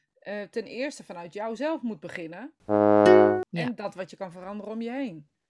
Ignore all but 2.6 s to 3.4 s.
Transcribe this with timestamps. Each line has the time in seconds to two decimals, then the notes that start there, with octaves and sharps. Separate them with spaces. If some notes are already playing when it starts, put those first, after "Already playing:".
2.70 G#2
3.06 F#4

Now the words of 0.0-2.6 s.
uh, ten eerste vanuit jouzelf moet beginnen.